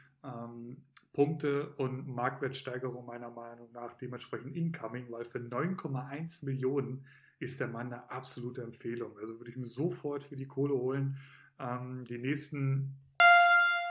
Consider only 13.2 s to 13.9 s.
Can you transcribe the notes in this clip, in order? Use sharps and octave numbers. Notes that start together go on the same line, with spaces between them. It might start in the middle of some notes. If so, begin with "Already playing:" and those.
Already playing: F5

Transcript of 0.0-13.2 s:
Ähm, Punkte und Marktwertsteigerung meiner Meinung nach dementsprechend incoming, weil für 9,1 Millionen ist der Mann eine absolute Empfehlung. Also würde ich mir sofort für die Kohle holen. Ähm, die nächsten